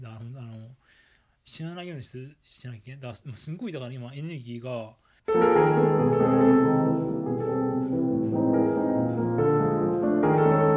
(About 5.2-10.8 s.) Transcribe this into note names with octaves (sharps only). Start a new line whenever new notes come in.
A4
F3 A#3
G#4 A#4
D#3 G#4 A#4
B3 A4
G#3
B2 G#4
A4
G#3 C4 G#4
A4
C3 A4
D#3 G#3 C4 D#4
E3
G3 A#3
B2 G#4
A4
G3 C4
G#4
C3
E3 G3 C4
A2
E3 G#3 C4 D#4
E3 G#4 A#4
G#3 C4 D#4
A#2
F3 A#3
D3 A4
F3 G#3
F3
A3 D4
D#3 G#4 A#4
A4
G#3 C#4
A4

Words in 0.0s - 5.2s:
だからあの死なないようにししなきゃだからすんごいだから今エネルギーが